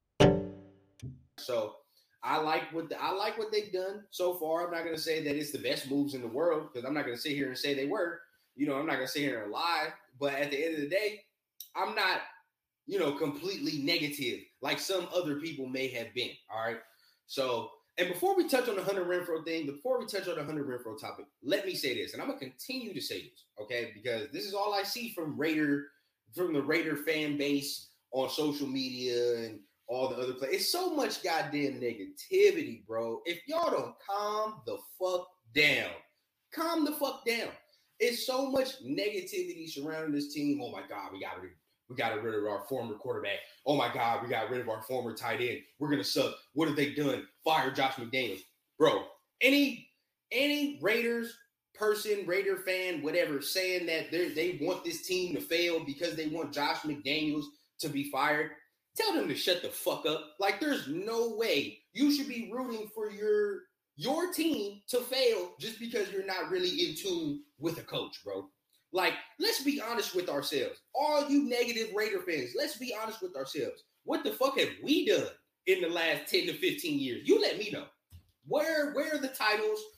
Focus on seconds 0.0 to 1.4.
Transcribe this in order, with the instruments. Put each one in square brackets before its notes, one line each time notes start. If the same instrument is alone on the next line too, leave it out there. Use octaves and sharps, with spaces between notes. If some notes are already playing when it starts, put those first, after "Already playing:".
[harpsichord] G2 D3 F3 F#3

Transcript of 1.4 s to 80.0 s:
So I like what the, I like what they've done so far. I'm not going to say that it's the best moves in the world because I'm not going to sit here and say they were. You know, I'm not going to sit here and lie. But at the end of the day, I'm not, you know, completely negative like some other people may have been. All right. So, and before we touch on the Hunter Renfrow thing, before we touch on the Hunter Renfrow topic, let me say this, and I'm gonna continue to say this, okay? Because this is all I see from Raider, from the Raider fan base on social media and all the other players. It's so much goddamn negativity, bro. If y'all don't calm the fuck down, calm the fuck down. It's so much negativity surrounding this team. Oh my god, we got rid, we got rid of our former quarterback. Oh my god, we got rid of our former tight end. We're gonna suck. What have they done? Fire Josh McDaniels, bro. Any any Raiders person, Raider fan, whatever, saying that they want this team to fail because they want Josh McDaniels to be fired Tell them to shut the fuck up. Like there's no way you should be rooting for your your team to fail just because you're not really in tune with a coach, bro. Like, let's be honest with ourselves. All you negative Raider fans, let's be honest with ourselves. What the fuck have we done in the last 10 to 15 years? You let me know. Where where are the titles?